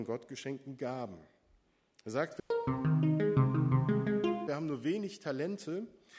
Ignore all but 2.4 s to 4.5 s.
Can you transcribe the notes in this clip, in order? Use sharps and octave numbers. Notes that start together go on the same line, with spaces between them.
A#4
C3
D#3
D#4
G#3
C3
D#3
C3
G#3
G#3
F4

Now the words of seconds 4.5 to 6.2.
wir haben nur wenig Talente,